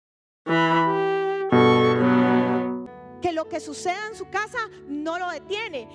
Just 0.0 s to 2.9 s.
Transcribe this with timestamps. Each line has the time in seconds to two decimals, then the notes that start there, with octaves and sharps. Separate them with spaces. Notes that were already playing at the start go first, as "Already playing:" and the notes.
0.48 E3 B5
0.86 G4
1.52 G2 B2 A4 C#6
1.98 F#3 B3